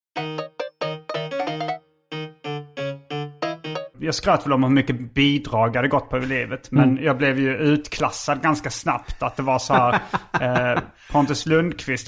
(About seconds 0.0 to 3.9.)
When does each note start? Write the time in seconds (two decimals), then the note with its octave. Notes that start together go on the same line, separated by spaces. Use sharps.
0.16 D#3 D#4 E5 F#5
0.38 C#5 D#5
0.60 C5 D5
0.81 D#3 D#4 C#5 D#5
1.09 D#5
1.14 D#3 D#4 D5 E5
1.31 C#4
1.39 D4 F#5
1.47 D#3 D#4 D#5 F5
1.60 F5
1.68 E5 F#5
2.12 D#3 D#4
2.44 D3 D4
2.77 C#3 C#4
3.11 D3 D4
3.42 E3 E4 D#5 F5
3.64 D#3 D#4
3.75 C#5 D#5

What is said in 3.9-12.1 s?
jag skröt väl om hur mycket bidrag jag hade gått på i livet. Men jag blev ju utklassad ganska snabbt. Att det var så här... eh, Pontus Lundqvist